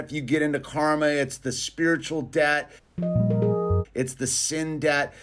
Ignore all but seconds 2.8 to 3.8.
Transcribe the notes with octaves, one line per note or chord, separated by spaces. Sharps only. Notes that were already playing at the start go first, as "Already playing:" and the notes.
F3 D#5
A#2 G3
A#4
G#4
F#2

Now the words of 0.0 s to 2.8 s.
If you get into karma, it's the spiritual debt.